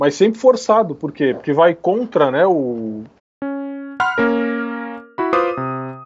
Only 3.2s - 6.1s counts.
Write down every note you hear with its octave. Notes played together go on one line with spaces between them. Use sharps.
C#4
F#5 B5 C6 F6
A#3 C#4 A#4
E4 F#4 B5
F4 B4 C5 D6 D#6
C3